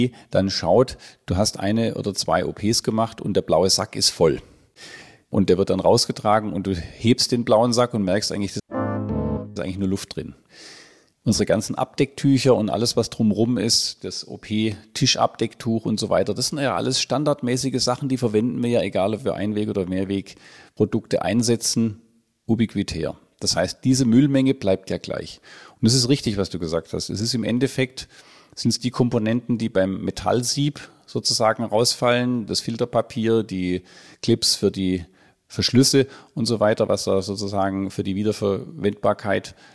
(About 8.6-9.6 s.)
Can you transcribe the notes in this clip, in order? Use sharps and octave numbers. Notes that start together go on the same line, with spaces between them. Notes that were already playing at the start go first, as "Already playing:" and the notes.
G#2 A#3 C4 D4 E4 D5
D2 E3 G#3 A3